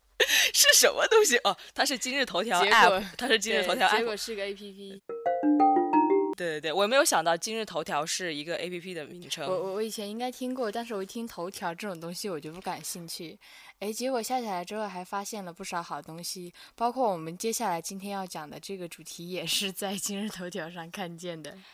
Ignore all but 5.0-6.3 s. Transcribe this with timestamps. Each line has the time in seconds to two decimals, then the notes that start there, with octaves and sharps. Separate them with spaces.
5.09 A#4
5.26 C5 F5
5.43 D4
5.60 A4 G5
5.76 F4
5.93 D#4 A#5
6.10 G4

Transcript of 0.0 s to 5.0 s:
是什么东西哦，它是今日头条 App，它是今日头条对 App，结果是个 APP。